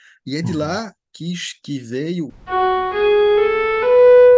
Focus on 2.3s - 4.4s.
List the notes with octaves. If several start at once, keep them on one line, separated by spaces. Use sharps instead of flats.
F#4
G#4
A4
B4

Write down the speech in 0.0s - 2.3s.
E é de uhum. lá que, que veio